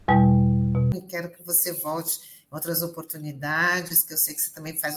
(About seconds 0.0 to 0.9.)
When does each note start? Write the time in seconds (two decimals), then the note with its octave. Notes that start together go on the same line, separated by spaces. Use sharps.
0.08 E2 B2 G3
0.75 B2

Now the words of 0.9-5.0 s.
e quero que você volte em outras oportunidades, que eu sei que você também faz